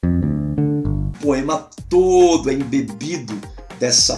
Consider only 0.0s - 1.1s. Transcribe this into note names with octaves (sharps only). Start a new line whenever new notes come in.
F2
D2
D3
G1